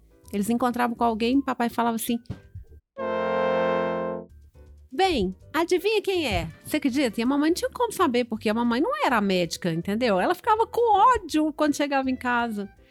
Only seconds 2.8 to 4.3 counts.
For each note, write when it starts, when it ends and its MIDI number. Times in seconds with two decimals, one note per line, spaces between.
3.00 4.20 41
3.00 4.20 53
3.00 4.20 57
3.00 4.20 60
3.00 4.20 70
3.00 4.20 72